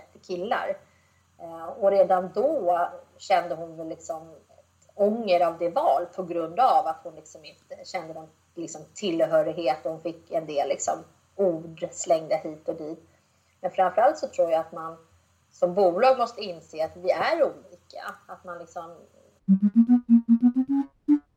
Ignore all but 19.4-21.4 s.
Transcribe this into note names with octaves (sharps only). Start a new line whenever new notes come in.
G3
G#3
A#3
B3
A#3
A#3
B3
C4
C#4
D4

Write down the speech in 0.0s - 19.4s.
killar. Eh, och redan då kände hon väl liksom ånger av det val på grund av att hon liksom inte kände någon liksom tillhörighet hon fick en del liksom ord slängda hit och dit. Men framförallt så tror jag att man som bolag måste inse att vi är olika. Att man liksom,